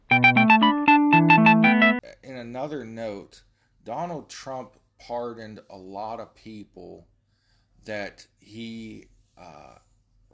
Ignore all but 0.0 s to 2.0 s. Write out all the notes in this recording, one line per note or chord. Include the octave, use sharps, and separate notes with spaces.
B2 G5
G5
A3 G5
A5
D4 B5
D4 A5
E3 A5
A5
A3
A5
B3 G5
E5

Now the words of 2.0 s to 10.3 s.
in another note, Donald Trump pardoned a lot of people that he uh,